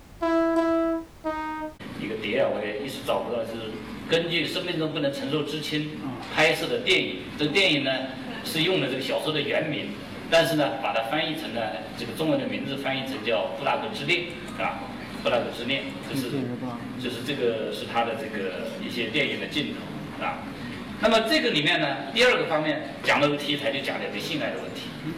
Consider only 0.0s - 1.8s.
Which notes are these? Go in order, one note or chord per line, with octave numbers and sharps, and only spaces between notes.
E4
E4
D#4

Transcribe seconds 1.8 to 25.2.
一个碟啊我也一时找不到，就是根据《生命中不能承受之轻》拍摄的电影。这个电影呢是用了这个小说的原名，但是呢把它翻译成了这个中文的名字，翻译成叫《布拉格之恋》，是吧？布拉格之恋就是就是这个是他的这个一些电影的镜头，啊。那么这个里面呢，第二个方面讲的题材就讲的是性爱的问题。